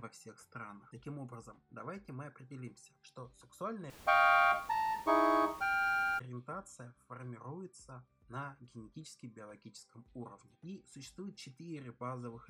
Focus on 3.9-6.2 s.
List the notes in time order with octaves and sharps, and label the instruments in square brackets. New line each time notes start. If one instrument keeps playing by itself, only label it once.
[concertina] D#5 F5 G5 C#6
A5 A#5
D#4 E4 G#4 C#6
G5 F6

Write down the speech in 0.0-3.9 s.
во всех странах. Таким образом, давайте мы определимся, что сексуальная